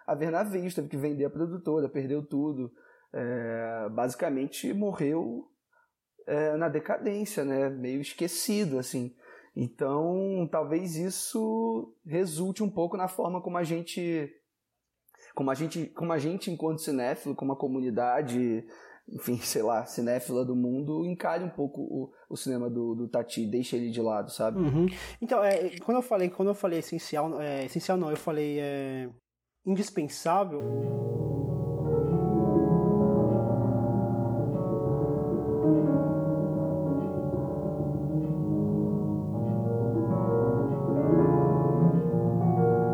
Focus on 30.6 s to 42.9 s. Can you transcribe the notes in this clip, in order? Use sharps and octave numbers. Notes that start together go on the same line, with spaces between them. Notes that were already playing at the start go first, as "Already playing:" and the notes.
Already playing: A#2 G#4
C#3
F#3
A#3
D#2
C#3
F#3
A#3
D#2
A#4
C#3 A4
F3
F#4
G#3
E4
F#2
D#4
C#3 E4
F3
G#3
F#2
A#2 D#4
G3
C2
C2
A#2
G3
C2
C2
D3
F#3
A3
D2
D3
F#3
A3
D2
D#3 D#4
G3 D4
C#4
F#2 D4
F#2
D#3
G3
F#2
F#2
D3 C#4
G3
D2
D2
D3
G3
D2
D2
D#3 D4
F#3
G#2
D#4
G#2
D#3
F#3
G#2
G#2
A#2
F#3
A#3
C2
A#2 E4
F#3
A#3
C2
C#3
F#3
A3 C#4
D4
E2 D#4
E4
C#3 F4
F#3
A3
E2
F3
A#3
A#2
A#2
F3 F#4
A#3
A#2